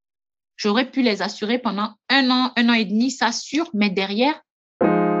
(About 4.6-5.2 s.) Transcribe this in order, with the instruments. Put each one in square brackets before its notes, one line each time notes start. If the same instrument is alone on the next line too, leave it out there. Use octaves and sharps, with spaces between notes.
[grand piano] F3 G#3 D#4